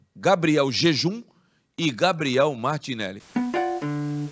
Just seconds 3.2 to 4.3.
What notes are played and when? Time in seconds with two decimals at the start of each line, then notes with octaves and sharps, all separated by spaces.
3.36 B3
3.54 F4 D5 F#5
3.82 D3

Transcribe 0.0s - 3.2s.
Gabriel Jejum e Gabriel Martinelli.